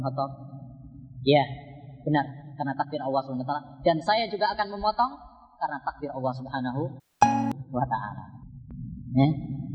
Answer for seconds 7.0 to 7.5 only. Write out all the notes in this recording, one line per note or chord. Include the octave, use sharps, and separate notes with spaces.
A#2 A#3 C#4 G#5